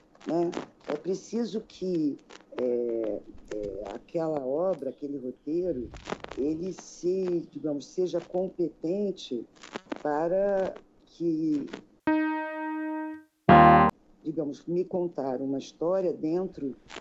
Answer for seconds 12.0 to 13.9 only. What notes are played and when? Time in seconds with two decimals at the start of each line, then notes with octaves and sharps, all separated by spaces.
12.07 D#4
13.49 D#2 G3 A#3 C4 F4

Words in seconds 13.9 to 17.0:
digamos, me contar uma história dentro